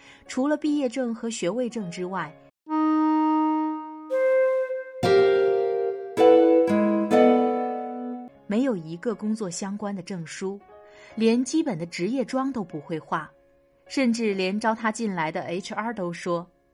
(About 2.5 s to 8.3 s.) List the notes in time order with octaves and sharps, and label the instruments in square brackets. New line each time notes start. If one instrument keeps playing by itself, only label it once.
[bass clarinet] D#4
[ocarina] C5
[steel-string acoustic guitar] G4 A#4 C5 F5
[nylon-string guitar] E4 A4 B4 D5 F#5
G#3 E4
B3 A4 D5 D#5 F#5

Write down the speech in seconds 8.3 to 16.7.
没有一个工作相关的证书，连基本的职业装都不会化，甚至连招他进来的 HR 都说，